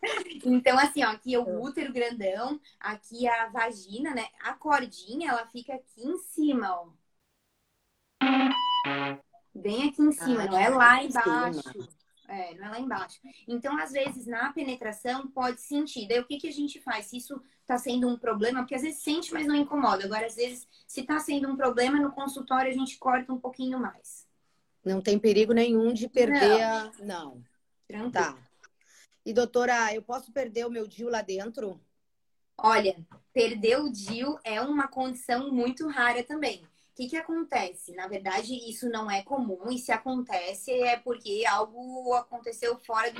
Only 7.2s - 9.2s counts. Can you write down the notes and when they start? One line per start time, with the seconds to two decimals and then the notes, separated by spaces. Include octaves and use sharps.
8.22 C4 C#4
8.52 B5
8.86 C#3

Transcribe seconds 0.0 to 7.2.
então, assim, ó, aqui é o útero grandão, aqui a vagina, né? A cordinha, ela fica aqui em cima, ó.